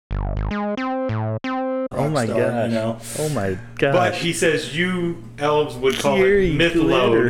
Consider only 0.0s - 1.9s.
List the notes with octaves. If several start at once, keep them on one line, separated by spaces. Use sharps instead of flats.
G1
G#1
G#3
C4
A2
C4